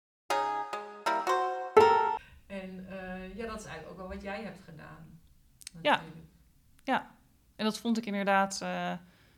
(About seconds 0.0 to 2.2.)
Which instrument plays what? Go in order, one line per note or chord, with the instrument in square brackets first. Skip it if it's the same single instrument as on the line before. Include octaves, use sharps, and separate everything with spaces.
[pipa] C#3 D#4 G#4
G#3
G3 A#3 E4
F#4 C5
[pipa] G4 A#4 [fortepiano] A4